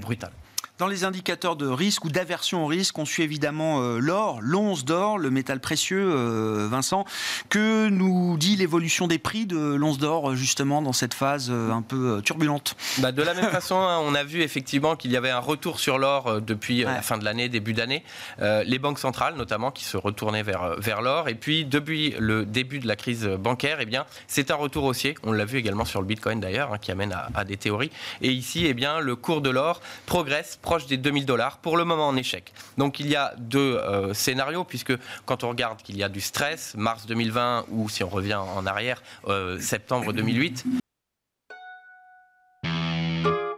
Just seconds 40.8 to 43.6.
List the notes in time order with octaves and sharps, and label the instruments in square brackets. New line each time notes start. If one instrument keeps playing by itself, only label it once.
[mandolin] F#5
[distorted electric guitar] E2
[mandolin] F4 G#4 D5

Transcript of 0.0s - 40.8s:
brutal. Dans les indicateurs de risque ou d'aversion au risque, on suit évidemment euh, l'or, l'once d'or, le métal précieux, euh, Vincent. Que nous dit l'évolution des prix de l'once d'or, justement, dans cette phase euh, un peu turbulente? Bah, De la même façon, hein, on a vu effectivement qu'il y avait un retour sur l'or depuis la fin de l'année, début d'année. les banques centrales, notamment, qui se retournaient vers, vers l'or. Et puis, depuis le début de la crise bancaire, eh bien, c'est un retour haussier. On l'a vu également sur le Bitcoin, d'ailleurs, hein, qui amène à, à, des théories. Et ici, eh bien, le cours de l'or progresse proche des 2000 dollars, pour le moment en échec. Donc il y a deux euh, scénarios, puisque quand on regarde qu'il y a du stress, mars 2020, ou si on revient en arrière, euh, septembre 2008,